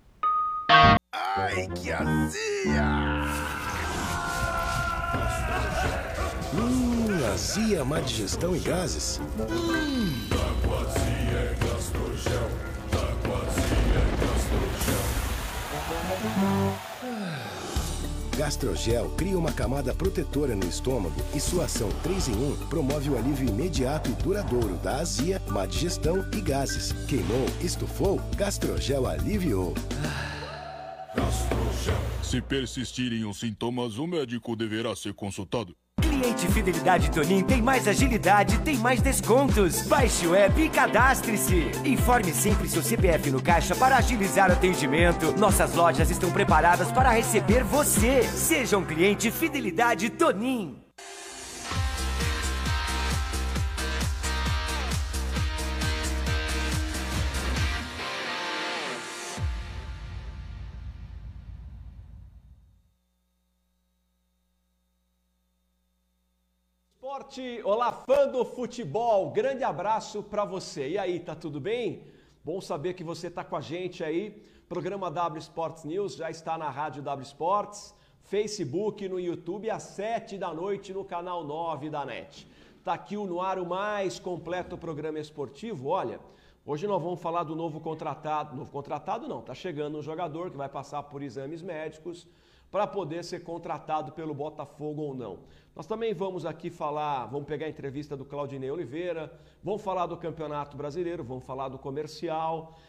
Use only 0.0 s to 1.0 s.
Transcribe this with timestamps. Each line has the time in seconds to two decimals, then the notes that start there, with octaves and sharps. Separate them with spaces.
0.23 D#6
0.70 D#3 F5 C#6 G6
0.83 A1 G2